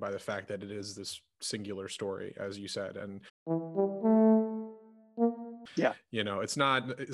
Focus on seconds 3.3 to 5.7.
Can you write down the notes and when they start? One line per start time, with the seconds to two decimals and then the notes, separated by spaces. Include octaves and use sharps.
3.47 E3
3.76 G3
4.03 A3
5.18 A#3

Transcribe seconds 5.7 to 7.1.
yeah, you know, it's not